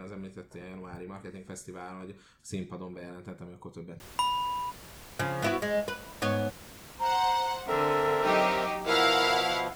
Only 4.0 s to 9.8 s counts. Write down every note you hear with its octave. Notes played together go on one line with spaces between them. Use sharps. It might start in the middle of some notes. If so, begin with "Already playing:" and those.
B5
C#3 F3
B3 E4 F#4
G#3
B4
G#2 B3 C#5
C5 F#5 A#5
D3 C4 A4 A#4 E5
F#3 D#4 G4
B2 F3 E4 A#4 F5 F#5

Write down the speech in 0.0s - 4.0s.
az említett ilyen januári marketing fesztiválon, hogy színpadon bejelentettem, hogy akkor többet